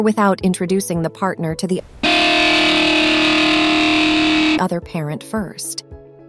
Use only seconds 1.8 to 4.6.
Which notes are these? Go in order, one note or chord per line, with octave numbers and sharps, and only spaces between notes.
D#4 F4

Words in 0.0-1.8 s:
without introducing the partner to the